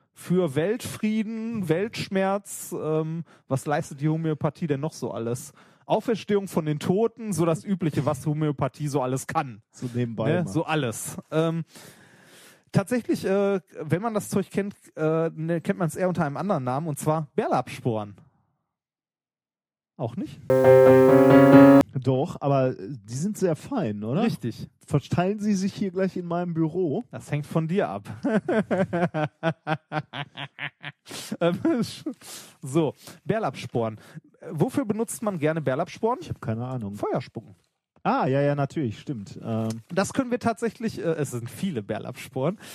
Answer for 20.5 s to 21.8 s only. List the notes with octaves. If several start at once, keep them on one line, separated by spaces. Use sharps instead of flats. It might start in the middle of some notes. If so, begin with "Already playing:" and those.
Already playing: C3 C4
C3 C4
C3 C4
C#3 C#4
C#3 C#4
C#3 C#4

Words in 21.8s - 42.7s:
Doch, aber äh, die sind sehr fein, oder? Richtig. Verteilen sie sich hier gleich in meinem Büro? Das hängt von dir ab. Ähm, so, Bärlapsporen. Wofür benutzt man gerne Bärlapsporen? Ich habe keine Ahnung. Feuerspucken. Ah, ja, ja, natürlich, stimmt. Ähm, Das können wir tatsächlich, äh, es sind viele Bärlapsporen,